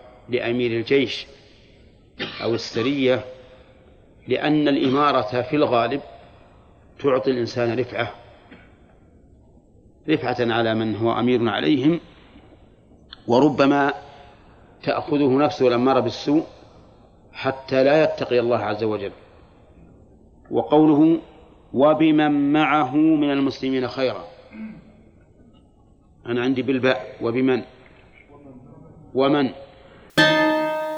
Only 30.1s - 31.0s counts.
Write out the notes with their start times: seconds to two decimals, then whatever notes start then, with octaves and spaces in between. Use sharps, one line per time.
30.18 D#4 A5 C6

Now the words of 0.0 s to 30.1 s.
لأمير الجيش أو السرية لأن الإمارة في الغالب تعطي الإنسان رفعة رفعة على من هو أمير عليهم وربما تأخذه نفسه الأمارة بالسوء حتى لا يتقي الله عز وجل. وقوله وبمن معه من المسلمين خيرا. أنا عندي بالباء وبمن. ومن.